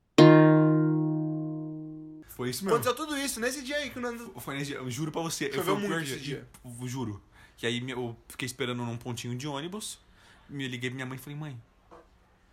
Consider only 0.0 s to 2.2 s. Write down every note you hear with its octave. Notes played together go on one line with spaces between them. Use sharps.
D#3 F4